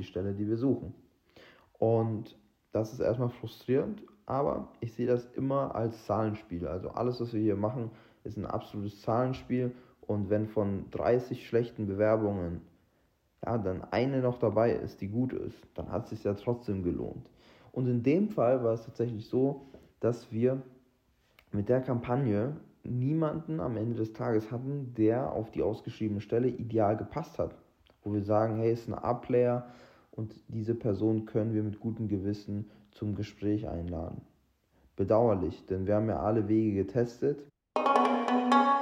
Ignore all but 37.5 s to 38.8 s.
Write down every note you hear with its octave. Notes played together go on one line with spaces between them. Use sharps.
D#4
C#4
B3
A#3
B3
C#4